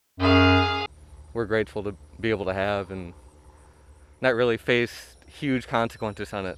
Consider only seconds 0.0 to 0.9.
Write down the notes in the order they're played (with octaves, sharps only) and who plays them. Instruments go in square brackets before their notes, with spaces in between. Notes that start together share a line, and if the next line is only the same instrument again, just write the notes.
[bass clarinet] F#2 [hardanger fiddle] G#4 F5